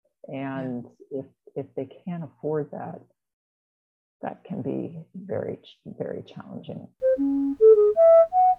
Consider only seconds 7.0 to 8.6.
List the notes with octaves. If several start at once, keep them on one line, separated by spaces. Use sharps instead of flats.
C5
C#4
A4
G#4
E5
F#5